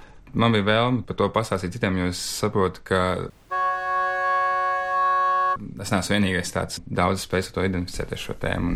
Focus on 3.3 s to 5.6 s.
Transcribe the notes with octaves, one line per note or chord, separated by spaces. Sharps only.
F#4 C#5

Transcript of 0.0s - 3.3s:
Man bija vēlme par to pastāstīt citiem, jo es saprotu, ka